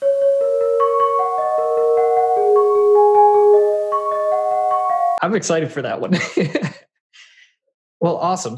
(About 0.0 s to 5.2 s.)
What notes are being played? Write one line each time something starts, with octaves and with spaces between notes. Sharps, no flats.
C#5
C#5
A#4
A#4
C#6
C#6
F#5
D#5
A#4
A#4
F#5
F#5
G#4
C#6
G#4
G#5
G#5
G#4
D#5
D#5
C#6
D#5
F#5
F#5
C#6
F5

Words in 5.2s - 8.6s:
I'm excited for that one. well, awesome.